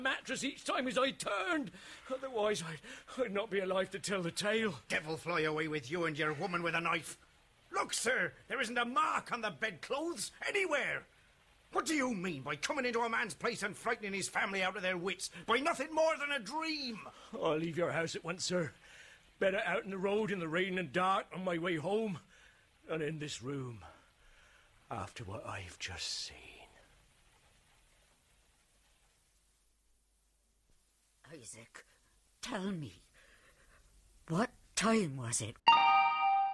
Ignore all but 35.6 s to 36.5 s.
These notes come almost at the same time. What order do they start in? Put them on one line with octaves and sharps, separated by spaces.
A#5 D#6 G5